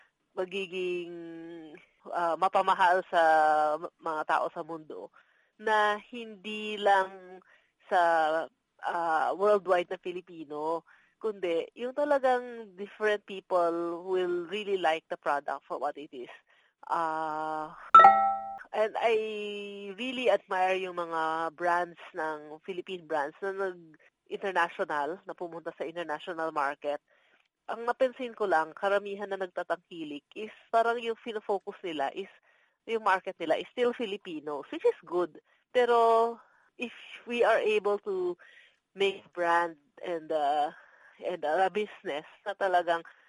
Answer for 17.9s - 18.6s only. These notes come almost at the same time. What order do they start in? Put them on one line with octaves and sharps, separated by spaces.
E6 E5 G5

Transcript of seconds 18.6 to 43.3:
and I really admire yung mga brands ng Philippine brands na nag-international, na pumunta sa international market. Ang napansin ko lang, karamihan na nagtatangkilik is parang yung focus nila is yung market nila is still Filipinos, which is good. Pero if we are able to make brand and uh, and a business na talagang